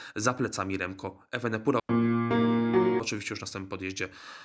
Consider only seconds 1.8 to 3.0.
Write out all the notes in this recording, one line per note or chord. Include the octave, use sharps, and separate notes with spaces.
A#2
A#3
F#3